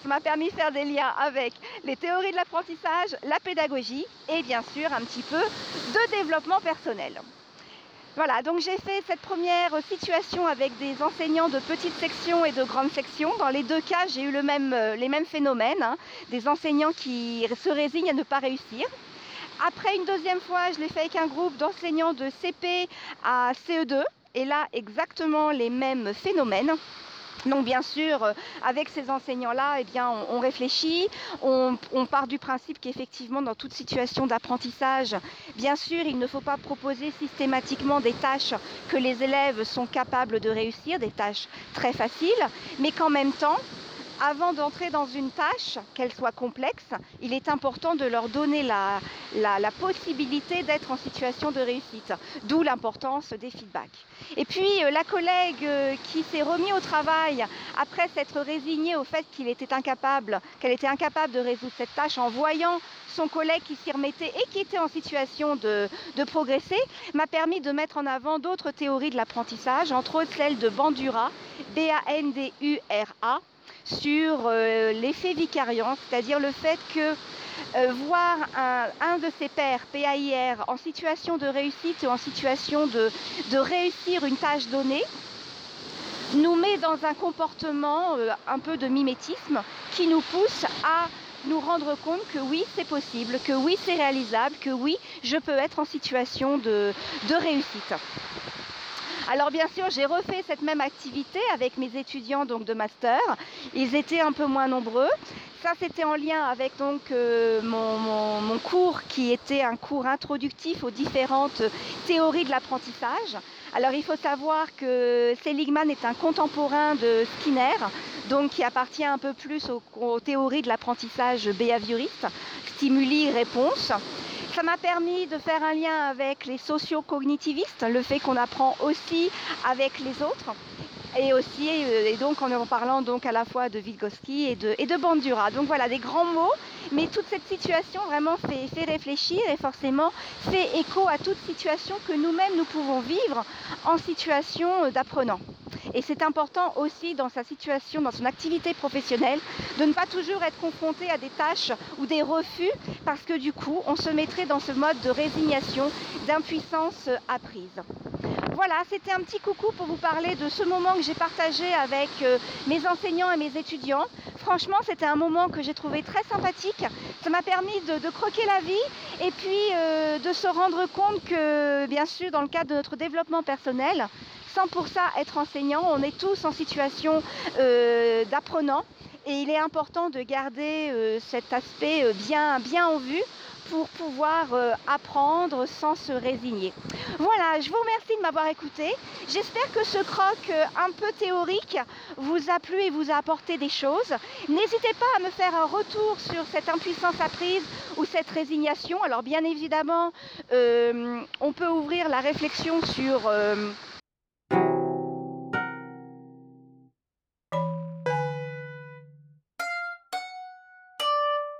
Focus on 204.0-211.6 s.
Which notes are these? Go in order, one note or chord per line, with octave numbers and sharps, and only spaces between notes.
C3 E3 F#3 G#4
A#4 F#5
E3 D5 B5
D3 B4 G#5
F5
F#5
D5